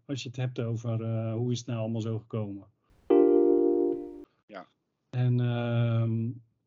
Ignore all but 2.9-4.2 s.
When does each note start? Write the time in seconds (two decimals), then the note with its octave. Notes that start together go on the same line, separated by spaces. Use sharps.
3.10 D4 F4 G4 A#4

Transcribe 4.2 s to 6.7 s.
Ja. En ehm,